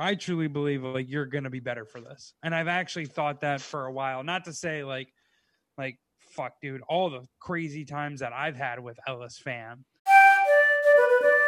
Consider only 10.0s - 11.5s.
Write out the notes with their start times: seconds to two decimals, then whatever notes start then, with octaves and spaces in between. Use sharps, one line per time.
10.08 G5
10.46 D5
10.83 D5
10.97 B4
11.09 B4
11.22 D5